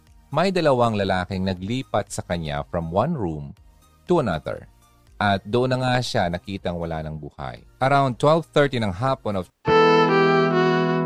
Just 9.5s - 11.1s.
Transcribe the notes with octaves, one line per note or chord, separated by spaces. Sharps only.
E3 G#3 B3 E4 A4
G4
F#4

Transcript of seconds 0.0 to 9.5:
may dalawang lalaking naglipat sa kanya from one room to another. At doon na nga siya nakitang wala ng buhay. Around 12.30 ng hapon of